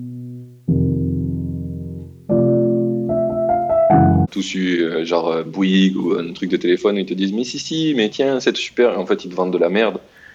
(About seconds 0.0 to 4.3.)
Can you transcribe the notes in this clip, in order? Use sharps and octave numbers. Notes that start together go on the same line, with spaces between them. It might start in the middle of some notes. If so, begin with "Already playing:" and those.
Already playing: B2
F2 C3 D#3
C3 F3 A3 D5
E5
E5
F5
E5
F#2 C#3 E3 G#3 F#5